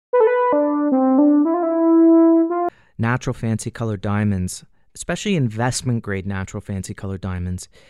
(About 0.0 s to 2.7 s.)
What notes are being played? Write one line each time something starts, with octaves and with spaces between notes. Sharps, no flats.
B4
A4
B4
D4
C4
D4
E4
F4
E4
F4